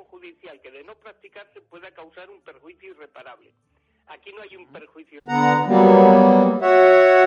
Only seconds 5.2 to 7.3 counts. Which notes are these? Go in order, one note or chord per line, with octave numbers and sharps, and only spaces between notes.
D3 B3 F#5 A#5
F#3 G3 A#3 B3
F#4 C#5 E5 F#5